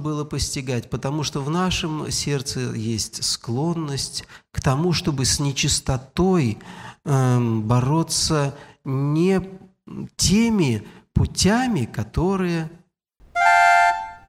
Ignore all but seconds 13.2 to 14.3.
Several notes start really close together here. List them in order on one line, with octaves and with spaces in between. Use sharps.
F5 G5 A5